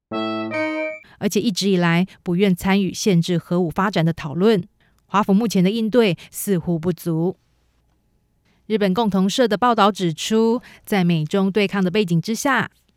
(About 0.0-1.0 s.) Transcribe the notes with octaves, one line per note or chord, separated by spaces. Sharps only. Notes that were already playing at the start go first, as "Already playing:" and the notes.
A2 E5
D#4 C5 D#5 C#7 D7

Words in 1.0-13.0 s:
而且一直以来不愿参与限制核武发展的讨论。华府目前的应对似乎不足。日本共同社的报道指出，在美中对抗的背景之下，